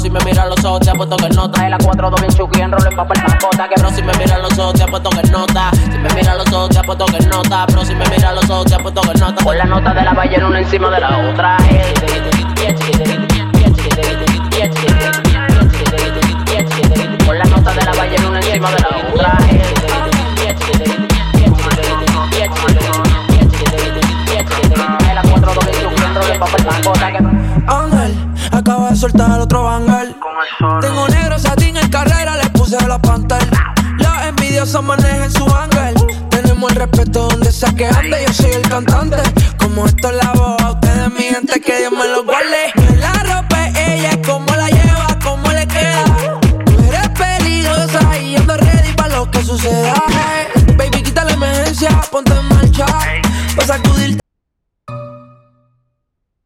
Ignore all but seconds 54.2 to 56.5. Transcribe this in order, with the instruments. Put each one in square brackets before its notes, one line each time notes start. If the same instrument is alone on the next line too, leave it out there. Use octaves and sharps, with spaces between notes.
[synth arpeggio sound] B2 D5 D#6